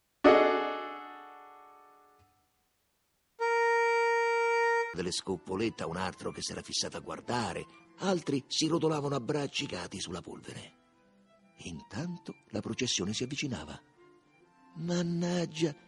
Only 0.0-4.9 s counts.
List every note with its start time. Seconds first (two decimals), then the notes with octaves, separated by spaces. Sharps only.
0.24 D4 F#4 G#4 A4 D#5 F#5
3.40 A#4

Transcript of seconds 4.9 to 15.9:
delle scoppolette a un altro che s'era fissato a guardare, altri si rotolavano abbraccicati sulla polvere. Intanto la processione si avvicinava. Mannaggia,